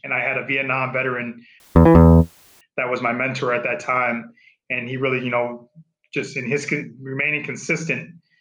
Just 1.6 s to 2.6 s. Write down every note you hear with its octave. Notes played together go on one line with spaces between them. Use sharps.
E2
E3
E2